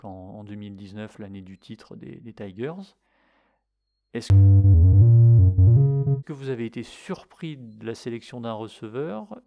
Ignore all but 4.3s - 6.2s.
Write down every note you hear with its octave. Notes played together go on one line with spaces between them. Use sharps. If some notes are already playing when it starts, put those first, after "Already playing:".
Already playing: G2
G2
E2
F#2
G2
A#2
F#2
F#2
A#2
C#3
C#3